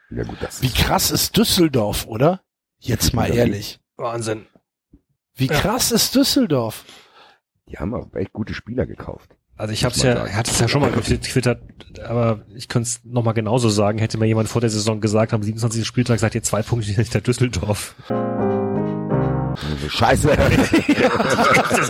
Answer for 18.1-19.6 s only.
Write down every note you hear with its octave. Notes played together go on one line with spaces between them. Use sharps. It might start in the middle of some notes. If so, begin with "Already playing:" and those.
Already playing: A#2 G#3 C4
G#2 G3 C4 G4
D#3 G#3 D#4
C2 C3 D#3 G3 C4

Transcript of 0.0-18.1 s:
Ja gut, das Wie ist krass ist Düsseldorf, oder? Jetzt mal ehrlich. Wahnsinn. Wie Ja. krass ist Düsseldorf? Die haben auch echt gute Spieler gekauft. Also ich habe es Muss man ja, er hat es ja schon mal getwittert, aber ich könnte es nochmal genauso sagen. Hätte mir jemand vor der Saison gesagt, am 27. Spieltag seid ihr zwei Punkte hinter Düsseldorf.